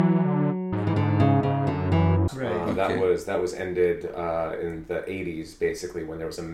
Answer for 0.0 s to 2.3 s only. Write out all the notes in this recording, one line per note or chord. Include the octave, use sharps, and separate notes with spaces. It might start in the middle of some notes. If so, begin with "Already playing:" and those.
Already playing: E3 F#3
D3
G#2
E3
D3
C#3
C#3
F#2 D3
E3